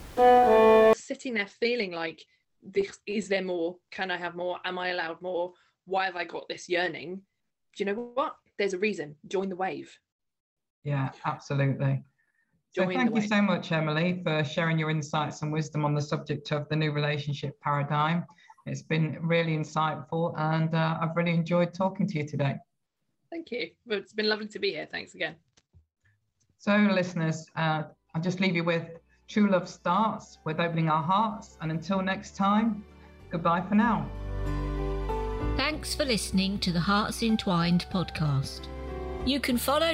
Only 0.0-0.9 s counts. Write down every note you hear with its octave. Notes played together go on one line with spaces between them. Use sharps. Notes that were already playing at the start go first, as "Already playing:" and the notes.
B3
A3